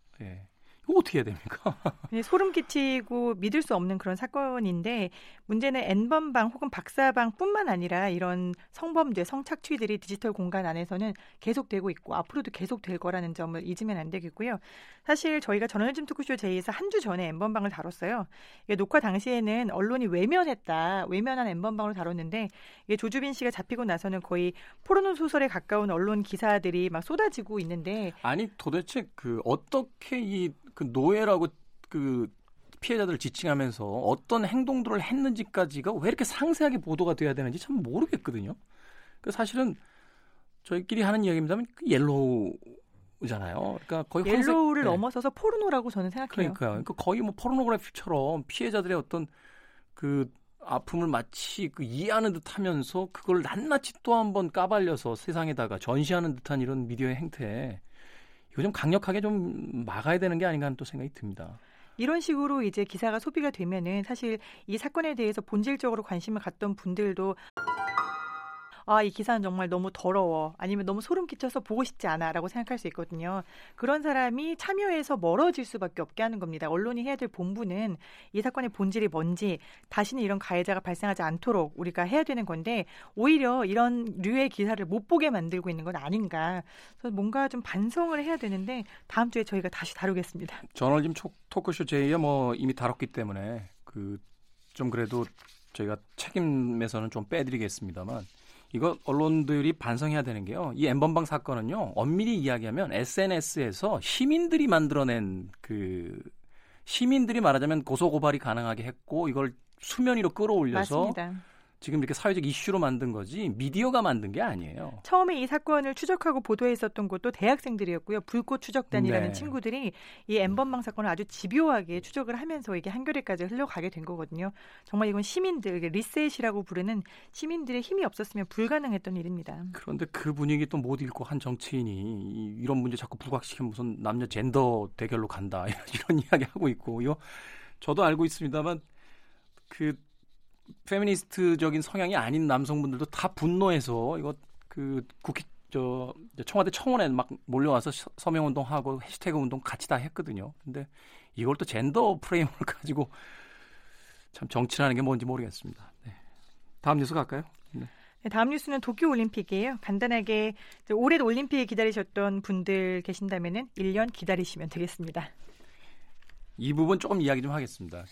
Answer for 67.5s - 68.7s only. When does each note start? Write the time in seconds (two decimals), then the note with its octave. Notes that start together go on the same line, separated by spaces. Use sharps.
67.57 F6
67.67 B5
67.77 G5
67.87 B6
67.98 D#6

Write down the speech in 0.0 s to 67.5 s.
예. 이거 어떻게 해야 됩니까? 네, 소름 끼치고 믿을 수 없는 그런 사건인데 문제는 N번방 혹은 박사방뿐만 아니라 이런 성범죄, 성착취들이 디지털 공간 안에서는 계속되고 있고 앞으로도 계속될 거라는 점을 잊으면 안 되겠고요. 사실 저희가 저널즘 토크쇼 제이에서 한 주 전에 N번방을 다뤘어요. 이게 녹화 당시에는 언론이 외면했다, 외면한 N번방으로 다뤘는데 이게 조주빈 씨가 잡히고 나서는 거의 포르노 소설에 가까운 언론 기사들이 막 쏟아지고 있는데 아니 도대체 그 어떻게 이그 노예라고 그 피해자들을 지칭하면서 어떤 행동들을 했는지까지가 왜 이렇게 상세하게 보도가 돼야 되는지 참 모르겠거든요. 그 사실은 저희끼리 하는 이야기입니다만 그 yellow잖아요. 그러니까 거의 yellow를 황색, 네. 넘어서서 포르노라고 저는 생각해요. 그러니까요. 그러니까 거의 뭐 포르노그래피처럼 피해자들의 어떤 그 아픔을 마치 그 이해하는 듯하면서 그걸 낱낱이 또 한 번 까발려서 세상에다가 전시하는 듯한 이런 미디어의 행태. 좀 강력하게 좀 막아야 되는 게 아닌가 하는 또 생각이 듭니다. 이런 식으로 이제 기사가 소비가 되면은 사실 이 사건에 대해서 본질적으로 관심을 갖던 분들도